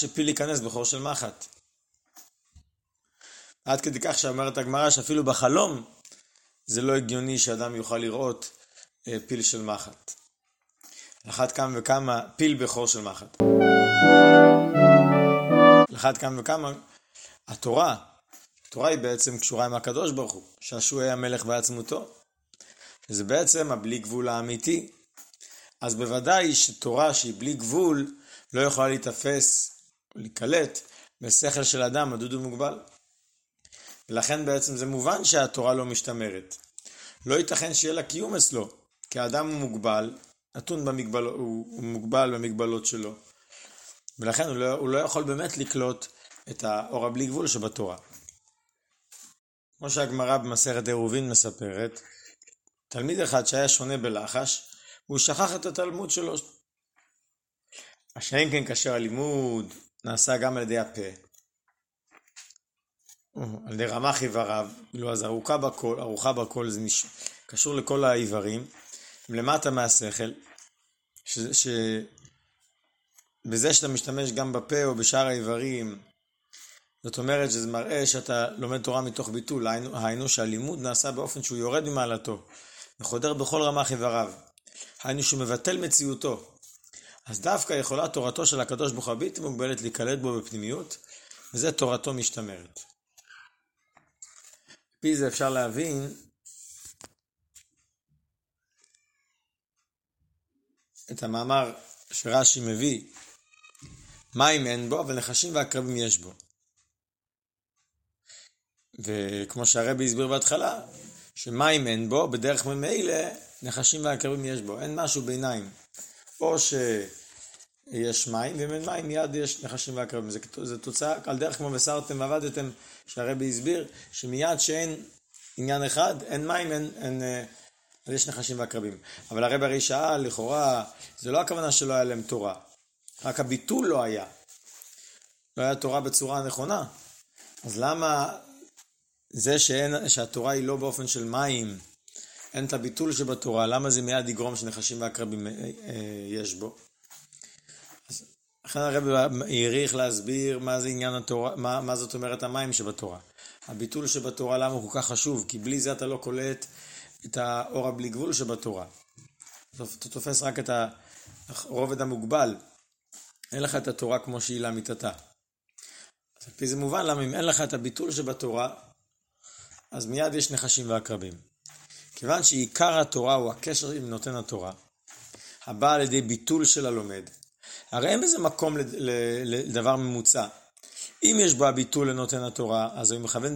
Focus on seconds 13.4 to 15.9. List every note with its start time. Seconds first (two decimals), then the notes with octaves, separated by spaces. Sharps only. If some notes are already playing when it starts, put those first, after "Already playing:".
Already playing: A2 G3 C#4
13.62 F#5
14.00 E3 G3 B3 D4
14.75 D3 F#3 C#4 E5
15.12 D5
15.49 E3 B3 D4 D5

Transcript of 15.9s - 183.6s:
על אחת כמה וכמה התורה, התורה היא בעצם קשורה עם הקדוש ברוך הוא, שהשוע היה מלך בעצמותו. זה בעצם הבלי גבול האמיתי. אז בוודאי שתורה שהיא בלי גבול לא יכולה להיתפס להיקלט בשכל של אדם מדוד ומוגבל. ולכן בעצם זה מובן שהתורה לא משתמרת. לא ייתכן שיהיה לה קיום אצלו, כי האדם הוא מוגבל, נתון במגבל, הוא, הוא מוגבל במגבלות שלו, ולכן הוא לא, הוא לא יכול באמת לקלוט את האור הבלי גבול שבתורה. כמו שהגמרא במסכת עירובין מספרת, תלמיד אחד שהיה שונה בלחש, הוא שכח את התלמוד שלו. השאין כן כאשר הלימוד נעשה גם על ידי הפה, על ידי רמ"ח איבריו, כאילו אז ארוכה בכל, ארוכה בכל זה נש... קשור לכל האיברים, למטה מהשכל, ש... ש... שאתה משתמש גם בפה או בשאר האיברים, זאת אומרת שזה מראה שאתה לומד תורה מתוך ביטול, היינו, שהלימוד נעשה באופן שהוא יורד ממעלתו, וחודר בכל רמ"ח איבריו, היינו שהוא מבטל מציאותו. אז דווקא יכולה תורתו של הקדוש ברוך הוא הבלתי מוגבלת להיקלט בו בפנימיות, וזה תורתו משתמרת. פי זה אפשר להבין את המאמר שרש"י מביא, מים אין בו, אבל נחשים ועקרבים יש בו. וכמו שהרבי הסביר בהתחלה, שמים אין בו, בדרך ממילא נחשים ועקרבים יש בו, אין משהו ביניים. או שיש מים, ואם אין מים מיד יש נחשים ועקרבים. זה, זה תוצאה, על דרך כמו וסרתם ועבדתם, שהרבי הסביר, שמיד שאין עניין אחד, אין מים, אין, אין, אה, אז יש נחשים ועקרבים. אבל הרבי הרי שאל, לכאורה, זה לא הכוונה שלא היה להם תורה, רק הביטול לא היה. לא היה תורה בצורה הנכונה. אז למה זה שאין, שהתורה היא לא באופן של מים, אין את הביטול שבתורה, למה זה מיד יגרום שנחשים ועקרבים אה, אה, יש בו? אז לכן הרב העריך להסביר מה זה עניין התורה, מה, מה זאת אומרת המים שבתורה. הביטול שבתורה למה הוא כל כך חשוב? כי בלי זה אתה לא קולט את האור הבלי גבול שבתורה. אתה תופס רק את הרובד המוגבל. אין לך את התורה כמו שהיא לאמיתתה. אז על פי זה מובן למה אם אין לך את הביטול שבתורה, אז מיד יש נחשים ועקרבים. כיוון שעיקר התורה הוא הקשר עם נותן התורה, הבא על ידי ביטול של הלומד, הרי אין בזה מקום לדבר ממוצע. אם יש בו הביטול לנותן התורה, אז הוא מכוון